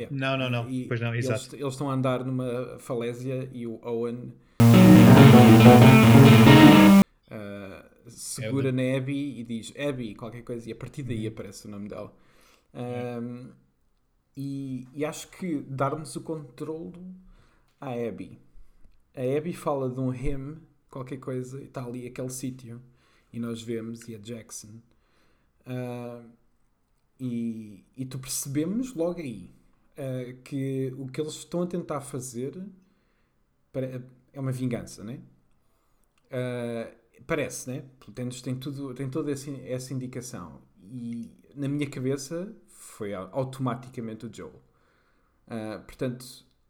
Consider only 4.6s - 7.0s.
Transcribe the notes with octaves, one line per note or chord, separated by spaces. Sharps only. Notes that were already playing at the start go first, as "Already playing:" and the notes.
Already playing: A#2
F#3
D#3
A#2
C3
C#3 A3
B2
A#2
A2
A3
B2
C3 A3
A#2
C#3
A3
C#3 D#4
D3
G3